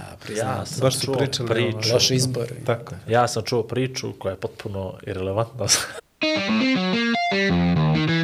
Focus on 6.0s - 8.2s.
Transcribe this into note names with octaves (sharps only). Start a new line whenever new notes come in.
D#4
G3
A2
C4
F#3
A#3
F5
G3
F2
D#2
D#3
E3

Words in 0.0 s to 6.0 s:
priznaje. A. Ja sam Baš su čuo pričali priču. ono- Loš izbor. Tako je. Ja sam čuo priču koja je potpuno irelevantna za,